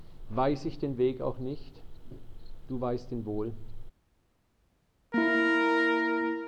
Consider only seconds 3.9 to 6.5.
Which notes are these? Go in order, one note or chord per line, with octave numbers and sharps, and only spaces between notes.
A#3 E4 A#4